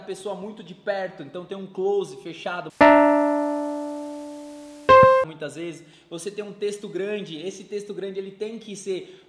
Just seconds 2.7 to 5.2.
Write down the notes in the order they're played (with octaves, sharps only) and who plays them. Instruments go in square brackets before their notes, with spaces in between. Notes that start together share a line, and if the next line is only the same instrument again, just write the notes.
[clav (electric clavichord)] D4 E5 A#5
[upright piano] C5